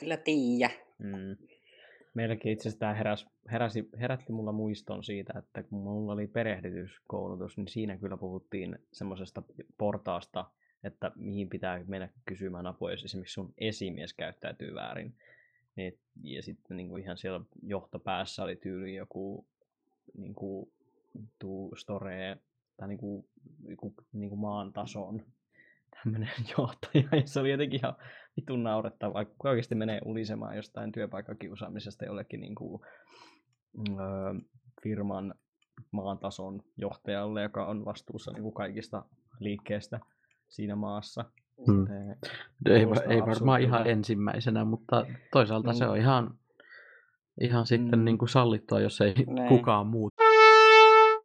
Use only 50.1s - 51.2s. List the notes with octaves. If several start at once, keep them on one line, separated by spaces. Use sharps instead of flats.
A4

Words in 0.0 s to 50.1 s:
kyllä tiedä. Mm. Meilläkin itse asiassa tämä heräs, heräsi, herätti mulla muiston siitä, että kun mulla oli perehdytyskoulutus, niin siinä kyllä puhuttiin semmoisesta portaasta, että mihin pitää mennä kysymään apua, jos esimerkiksi sun esimies käyttäytyy väärin. Niin, ja sitten niin kuin ihan siellä johtopäässä oli tyyli joku niin kuin, tuu store tai niin kuin, niin kuin maan tason tämmöinen johtaja, ja se oli jotenkin ihan vitun naurettavaa, kun oikeasti menee ulisemaan jostain työpaikkakiusaamisesta jollekin niin kuin, öö, firman maan tason johtajalle, joka on vastuussa niin kuin kaikista liikkeestä siinä maassa. Mm. Ee, Ei, ei varmaan ihan ensimmäisenä, mutta toisaalta Mm. se on ihan, ihan sitten Mm. niin kuin sallittua, jos ei Niin. kukaan muu